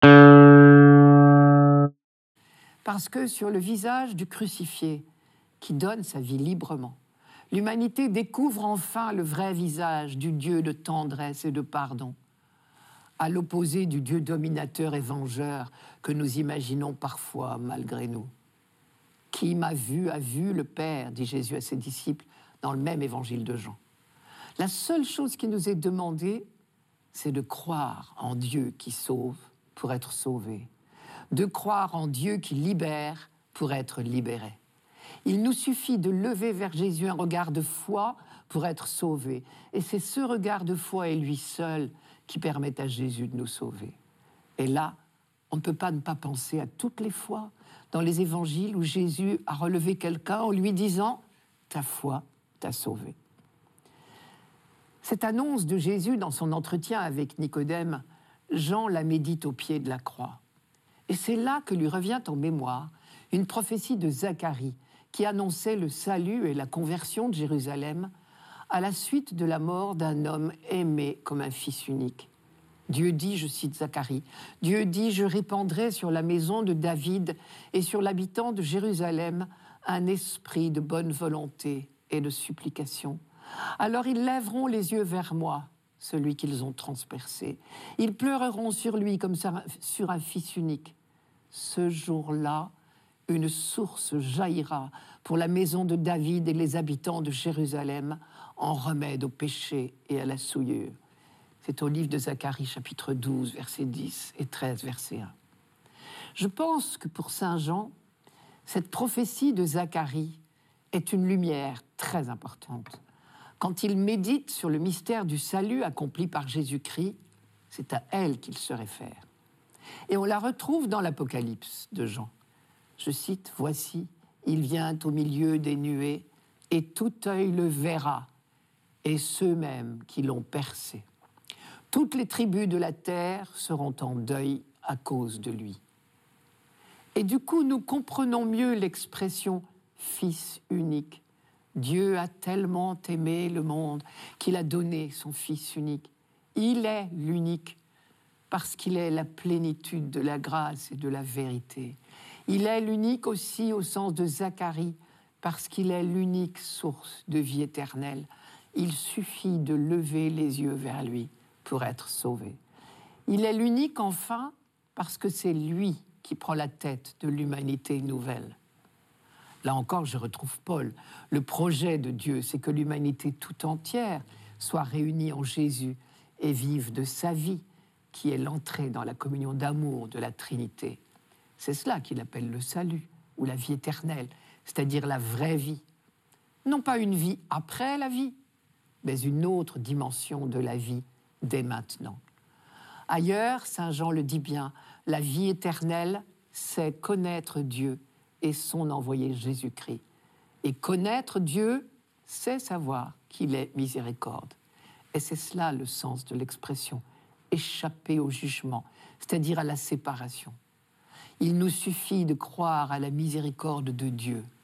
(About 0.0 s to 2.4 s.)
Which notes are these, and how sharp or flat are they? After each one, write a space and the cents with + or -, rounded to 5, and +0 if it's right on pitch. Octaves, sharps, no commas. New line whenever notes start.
D3 -40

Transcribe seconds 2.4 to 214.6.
Parce que sur le visage du crucifié, qui donne sa vie librement, l'humanité découvre enfin le vrai visage du Dieu de tendresse et de pardon, à l'opposé du Dieu dominateur et vengeur que nous imaginons parfois malgré nous. Qui m'a vu a vu le Père, dit Jésus à ses disciples dans le même évangile de Jean. La seule chose qui nous est demandée, c'est de croire en Dieu qui sauve pour être sauvé, de croire en Dieu qui libère pour être libéré. Il nous suffit de lever vers Jésus un regard de foi pour être sauvé. Et c'est ce regard de foi et lui seul qui permet à Jésus de nous sauver. Et là, on ne peut pas ne pas penser à toutes les fois dans les évangiles où Jésus a relevé quelqu'un en lui disant Ta foi t'a sauvé. Cette annonce de Jésus dans son entretien avec Nicodème, Jean la médite au pied de la croix. Et c'est là que lui revient en mémoire une prophétie de Zacharie qui annonçait le salut et la conversion de Jérusalem à la suite de la mort d'un homme aimé comme un fils unique. Dieu dit, je cite Zacharie, Dieu dit, je répandrai sur la maison de David et sur l'habitant de Jérusalem un esprit de bonne volonté et de supplication. Alors ils lèveront les yeux vers moi, celui qu'ils ont transpercé. Ils pleureront sur lui comme sur un fils unique. Ce jour-là, une source jaillira pour la maison de David et les habitants de Jérusalem en remède au péché et à la souillure. C'est au livre de Zacharie chapitre 12, versets 10 et 13, verset 1. Je pense que pour Saint Jean, cette prophétie de Zacharie est une lumière très importante. Quand il médite sur le mystère du salut accompli par Jésus-Christ, c'est à elle qu'il se réfère. Et on la retrouve dans l'Apocalypse de Jean. Je cite, Voici, il vient au milieu des nuées, et tout œil le verra, et ceux-mêmes qui l'ont percé. Toutes les tribus de la terre seront en deuil à cause de lui. Et du coup, nous comprenons mieux l'expression Fils unique. Dieu a tellement aimé le monde qu'il a donné son Fils unique. Il est l'unique parce qu'il est la plénitude de la grâce et de la vérité. Il est l'unique aussi au sens de Zacharie, parce qu'il est l'unique source de vie éternelle. Il suffit de lever les yeux vers lui pour être sauvé. Il est l'unique enfin parce que c'est lui qui prend la tête de l'humanité nouvelle. Là encore, je retrouve Paul. Le projet de Dieu, c'est que l'humanité tout entière soit réunie en Jésus et vive de sa vie, qui est l'entrée dans la communion d'amour de la Trinité. C'est cela qu'il appelle le salut ou la vie éternelle, c'est-à-dire la vraie vie. Non pas une vie après la vie, mais une autre dimension de la vie dès maintenant. Ailleurs, Saint Jean le dit bien, la vie éternelle, c'est connaître Dieu et son envoyé Jésus-Christ. Et connaître Dieu, c'est savoir qu'il est miséricorde. Et c'est cela le sens de l'expression échapper au jugement, c'est-à-dire à la séparation. Il nous suffit de croire à la miséricorde de Dieu